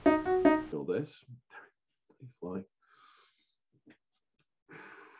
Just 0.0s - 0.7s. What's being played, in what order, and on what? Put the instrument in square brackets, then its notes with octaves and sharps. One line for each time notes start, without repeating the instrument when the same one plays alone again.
[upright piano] D#4
F#4
D#4